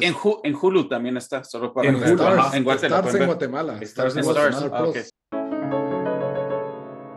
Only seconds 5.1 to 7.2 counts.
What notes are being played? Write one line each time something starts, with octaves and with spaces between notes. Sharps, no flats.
A3 C#4 E4
D#4
C#3
A4 C#5
F#3 A4 C#5
B4 D#5
C#3 A4 C#5
A4 C#5
A3 A4 C#5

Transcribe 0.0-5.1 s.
En, en, Hulu también está, solo para en, Stars, en Guatemala. Stars en Guatemala. Stars en Guatemala. Ah,